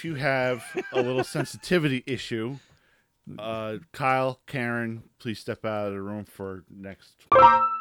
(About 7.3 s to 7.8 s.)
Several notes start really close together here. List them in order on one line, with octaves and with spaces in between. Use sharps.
D6 C5 E6 A#5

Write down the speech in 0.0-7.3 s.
you have a little sensitivity issue, uh, Kyle, Karen, please step out of the room for next.